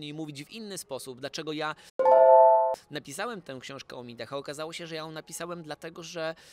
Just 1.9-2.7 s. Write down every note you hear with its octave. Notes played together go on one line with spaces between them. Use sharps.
C5
A5
E5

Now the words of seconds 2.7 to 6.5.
napisałem tę książkę o midach, a okazało się, że ja ją napisałem dlatego, że,